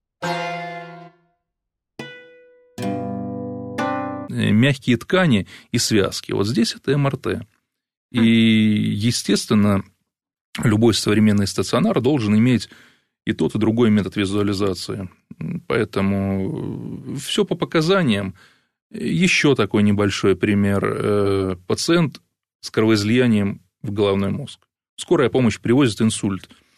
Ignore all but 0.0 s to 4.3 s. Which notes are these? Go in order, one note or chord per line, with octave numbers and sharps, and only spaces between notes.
E3 F4 F#4 C5 F5 A#5 G6
B4
G2 B2
C4 D4 B4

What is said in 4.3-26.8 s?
мягкие ткани и связки. Вот здесь это МРТ. И, естественно, любой современный стационар должен иметь и тот, и другой метод визуализации. Поэтому все по показаниям. Еще такой небольшой пример. Э, пациент с кровоизлиянием в головной мозг. Скорая помощь привозит инсульт–